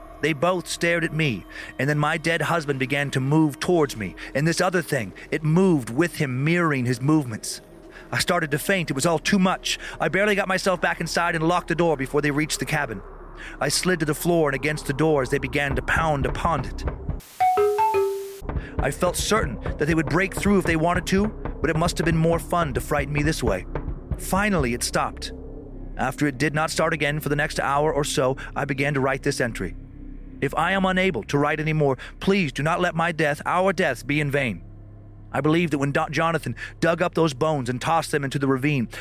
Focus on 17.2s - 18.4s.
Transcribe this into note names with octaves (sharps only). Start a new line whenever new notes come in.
F#5
G#4
A5
G4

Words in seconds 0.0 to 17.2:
They both stared at me, and then my dead husband began to move towards me, and this other thing, it moved with him, mirroring his movements. I started to faint. It was all too much. I barely got myself back inside and locked the door before they reached the cabin. I slid to the floor and against the door as they began to pound upon it.